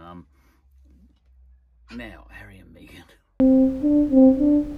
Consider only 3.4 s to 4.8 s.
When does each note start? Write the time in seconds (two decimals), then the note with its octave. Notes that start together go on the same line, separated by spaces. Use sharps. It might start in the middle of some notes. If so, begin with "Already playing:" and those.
Already playing: C4
3.83 D4
4.11 C4
4.39 D4